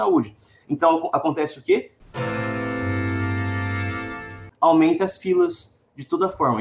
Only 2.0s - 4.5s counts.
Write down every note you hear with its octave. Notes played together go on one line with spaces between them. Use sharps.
A2 C3 E3 A#3 A4
G2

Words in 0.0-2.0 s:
saúde. Então, acontece o quê?